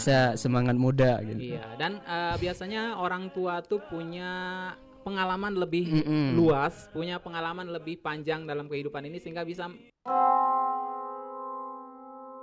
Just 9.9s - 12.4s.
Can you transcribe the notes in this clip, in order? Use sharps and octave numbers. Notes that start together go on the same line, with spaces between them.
B3 C4 G#4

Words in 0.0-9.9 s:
bisa semangat muda gitu. Iya, dan eh, biasanya orang tua tuh punya pengalaman lebih Mm-mm. luas, punya pengalaman lebih panjang dalam kehidupan ini sehingga bisa